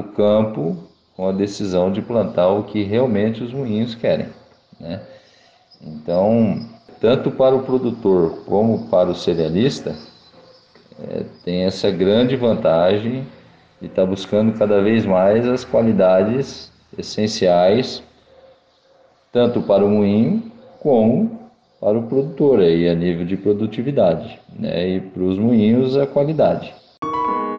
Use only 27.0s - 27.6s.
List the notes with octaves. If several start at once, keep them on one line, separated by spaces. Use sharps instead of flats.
D#3 C#6
B5
G#3 B3 C#6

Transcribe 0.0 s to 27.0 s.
o campo com a decisão de plantar o que realmente os moinhos querem. Né? Então, tanto para o produtor como para o cerealista, é, tem essa grande vantagem de estar tá buscando cada vez mais as qualidades essenciais, tanto para o moinho como para o produtor aí, a nível de produtividade, né? e para os moinhos a qualidade.